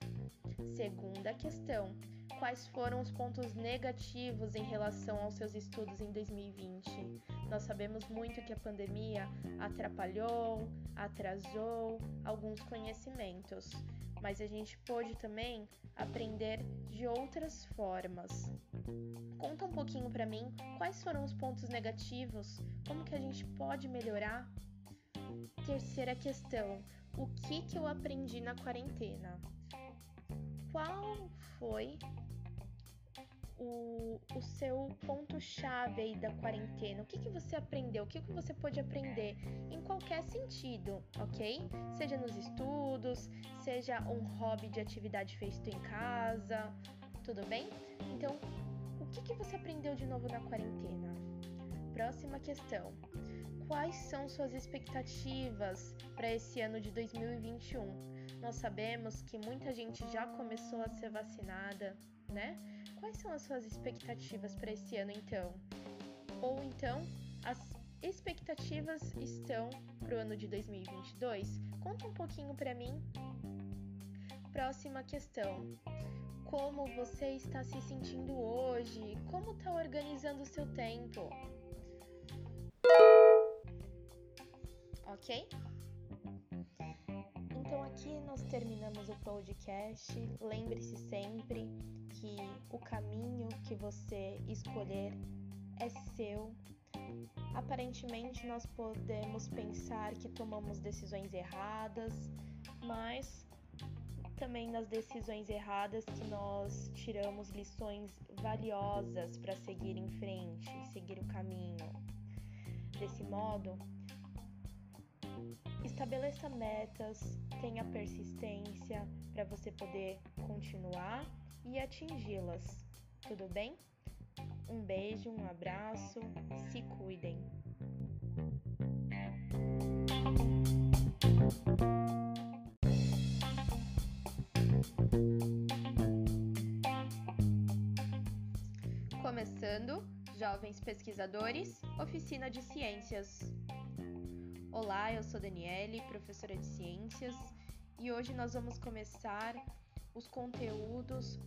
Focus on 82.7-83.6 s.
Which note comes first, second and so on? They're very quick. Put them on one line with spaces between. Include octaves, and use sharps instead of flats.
B4 E5 G#5 A4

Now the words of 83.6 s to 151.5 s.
Ok? Aqui nós terminamos o podcast. Lembre-se sempre que o caminho que você escolher é seu. Aparentemente nós podemos pensar que tomamos decisões erradas, mas também nas decisões erradas que nós tiramos lições valiosas para seguir em frente, seguir o caminho. Desse modo, estabeleça metas, tenha persistência para você poder continuar e atingi-las. Tudo bem? Um beijo, um abraço, se cuidem. Começando, jovens pesquisadores, oficina de ciências. Olá, eu sou Daniele, professora de ciências, e hoje nós vamos começar os conteúdos